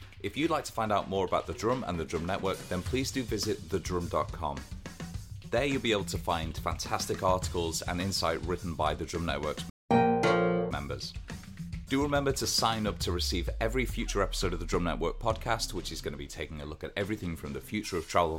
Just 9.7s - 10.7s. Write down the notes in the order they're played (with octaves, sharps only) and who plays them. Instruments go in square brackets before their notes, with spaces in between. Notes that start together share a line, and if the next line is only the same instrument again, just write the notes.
[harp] A#1 A#4 D#7 [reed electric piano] A#3 [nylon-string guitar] G5
[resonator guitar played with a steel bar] F3 [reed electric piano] A4 C#5